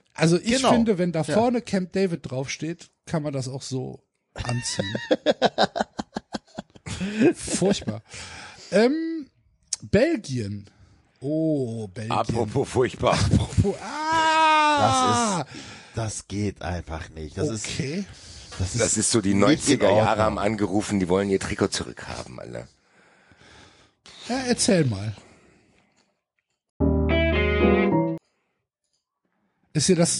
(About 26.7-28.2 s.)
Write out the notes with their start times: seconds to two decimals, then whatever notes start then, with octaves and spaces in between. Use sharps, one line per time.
26.80 A1 D#2 G3
27.11 E4
27.33 F#3 G#3 C7
27.60 G3 B3 F4
27.92 E3 C#5 A#5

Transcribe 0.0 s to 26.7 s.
also ich Genau. finde, wenn da Ja. vorne Camp David draufsteht, kann man das auch so anziehen. Furchtbar. Ähm, Belgien. Oh, Belgien. Apropos furchtbar. Apropos, ah, Das ist, das geht einfach nicht. Das ist, okay. das ist, Das ist so die nicht in 90er Jahre haben angerufen, die wollen ihr Trikot zurückhaben, Alter. Ja, erzähl mal.